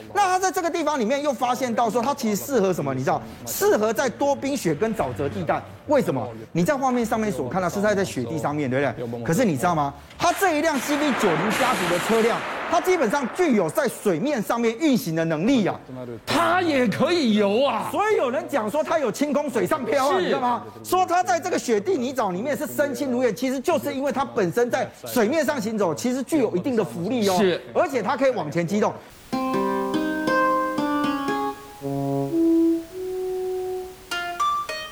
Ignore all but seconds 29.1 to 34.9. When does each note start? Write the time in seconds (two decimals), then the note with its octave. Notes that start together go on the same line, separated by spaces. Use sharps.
29.33 C4
29.54 G3
29.94 D#4
30.27 C5
30.78 D4
31.04 C#4
31.28 G#4
31.83 C#3
32.31 E4
32.93 F#4
34.11 F4
34.40 D6
34.69 D#5